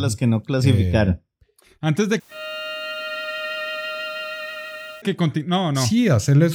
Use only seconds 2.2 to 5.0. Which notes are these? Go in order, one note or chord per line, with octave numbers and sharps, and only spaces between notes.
D#5 F6